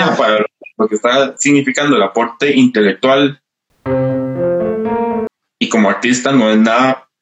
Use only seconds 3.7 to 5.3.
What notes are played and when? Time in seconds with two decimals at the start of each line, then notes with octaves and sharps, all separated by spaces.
3.86 C3
4.10 C3
4.35 F3
4.60 A3
4.85 A#3
5.11 A3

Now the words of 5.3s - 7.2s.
y como artista no es nada